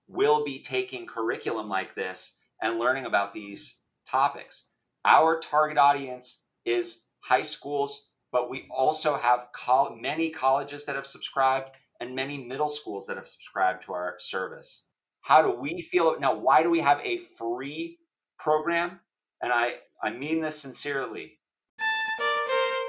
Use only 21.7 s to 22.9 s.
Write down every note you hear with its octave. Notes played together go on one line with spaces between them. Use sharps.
A5
A#4 D5
A#4 C5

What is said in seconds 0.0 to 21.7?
will be taking curriculum like this and learning about these topics. Our target audience is high schools, but we also have col- many colleges that have subscribed and many middle schools that have subscribed to our service. How do we feel now? Why do we have a free program? And I, I mean this sincerely.